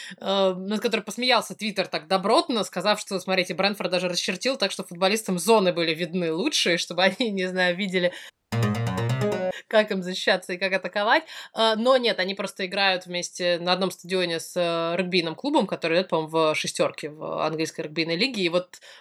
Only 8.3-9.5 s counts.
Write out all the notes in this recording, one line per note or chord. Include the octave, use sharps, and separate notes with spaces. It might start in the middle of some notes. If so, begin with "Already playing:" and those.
A#2
G#2
A#2
F#2
A#2
C3
G#3
F#3